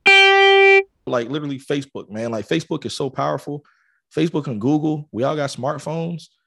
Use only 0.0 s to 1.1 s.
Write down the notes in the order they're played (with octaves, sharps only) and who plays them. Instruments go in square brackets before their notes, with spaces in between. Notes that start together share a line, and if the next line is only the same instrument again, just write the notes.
[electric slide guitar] G4